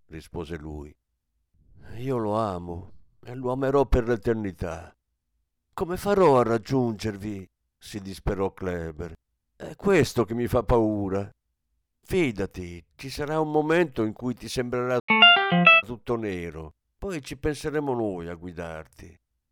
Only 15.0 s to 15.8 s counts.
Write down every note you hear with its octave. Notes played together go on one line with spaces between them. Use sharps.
A3
F5
G4
F3
E5